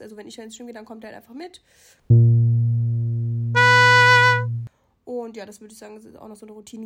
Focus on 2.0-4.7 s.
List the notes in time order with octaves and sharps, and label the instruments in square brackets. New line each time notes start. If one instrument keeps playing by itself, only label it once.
[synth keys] A#2
[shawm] B4